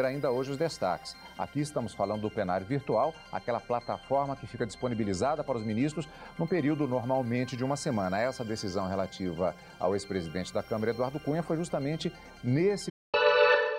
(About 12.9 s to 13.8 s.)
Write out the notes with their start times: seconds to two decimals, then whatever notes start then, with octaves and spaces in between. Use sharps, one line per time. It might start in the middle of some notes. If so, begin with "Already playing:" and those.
13.14 A4 B4 D5 A5 E6 F#6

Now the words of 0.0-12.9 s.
ainda hoje os destaques. Aqui estamos falando do plenário virtual, aquela plataforma que fica disponibilizada para os ministros no período normalmente de uma semana. Essa decisão relativa ao ex-presidente da Câmara, Eduardo Cunha, foi justamente nesse